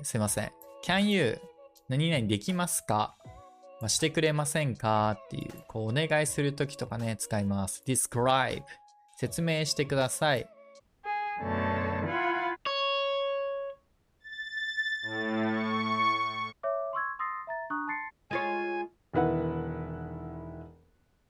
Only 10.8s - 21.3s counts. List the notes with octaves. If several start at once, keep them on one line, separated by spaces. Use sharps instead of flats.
G#4
F#2 B2 D3 A3 C#5 A5
E4 F4 F5 F#5 G#5 B5
C#5
A6
A2
C#6
C#5 E5 D6
C6 C#6 E6 G#6
C6 D#6 E6 A6 A#6 C7
E5 A#5 A6
D4 A#5 C#6 D#6 F#6
A5 C6 A6 C7 C#7
G#3 F4 C#5 G#5
E1 D#3 E4 B4 F#5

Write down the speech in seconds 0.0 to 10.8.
すいません。Can you? 何々できますか、まあ、してくれませんか？っていう、こう、お願いするときとかね、使います。describe 説明してください。